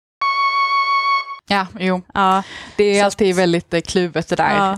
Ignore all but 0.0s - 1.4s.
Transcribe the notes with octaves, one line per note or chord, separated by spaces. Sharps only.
C#6